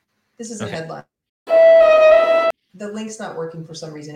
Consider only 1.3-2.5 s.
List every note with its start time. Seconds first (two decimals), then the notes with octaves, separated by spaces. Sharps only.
1.49 E5
1.80 D#5
2.11 E5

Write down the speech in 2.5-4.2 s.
The link's not working for some reason.